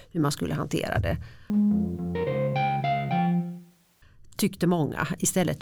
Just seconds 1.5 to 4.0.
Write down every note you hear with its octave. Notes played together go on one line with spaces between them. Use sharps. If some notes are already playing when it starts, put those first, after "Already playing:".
Already playing: G#3
F2
F2
A#4
C#2 C5
C#2 G5
C#2 F5
F3 G5